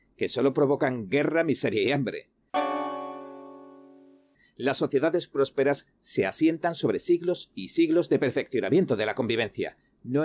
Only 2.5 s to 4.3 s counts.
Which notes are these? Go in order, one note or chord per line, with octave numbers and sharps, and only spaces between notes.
C#3 D4 F#4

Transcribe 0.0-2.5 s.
que solo provocan guerra, miseria y hambre.